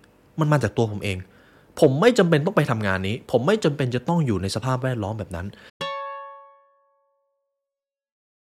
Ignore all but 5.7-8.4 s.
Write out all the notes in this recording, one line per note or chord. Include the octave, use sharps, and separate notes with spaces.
C#5 A5 C#6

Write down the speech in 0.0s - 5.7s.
มันมาจากตัวผมเองผมไม่จำเป็นต้องไปทำงานนี้ ผมไม่จำเป็นจะต้องอยู่ในสภาพแวดล้อมแบบนั้น